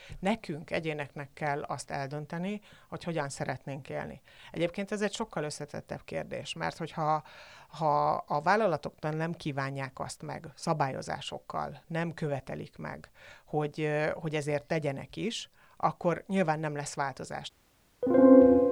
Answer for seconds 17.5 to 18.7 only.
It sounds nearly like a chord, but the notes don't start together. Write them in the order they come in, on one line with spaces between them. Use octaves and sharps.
B4 C4 F4 C5 C#4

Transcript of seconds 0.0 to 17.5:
nekünk, egyéneknek kell azt eldönteni, hogy hogyan szeretnénk élni. Egyébként ez egy sokkal összetettebb kérdés, mert hogyha ha a vállalatoknak nem kívánják azt meg szabályozásokkal, nem követelik meg, hogy, hogy ezért tegyenek is, akkor nyilván nem lesz változás.